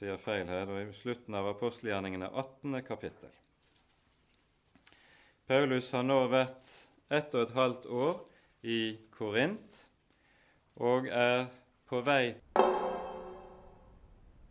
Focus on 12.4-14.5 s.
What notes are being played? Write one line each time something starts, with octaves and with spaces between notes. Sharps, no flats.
F#3 C5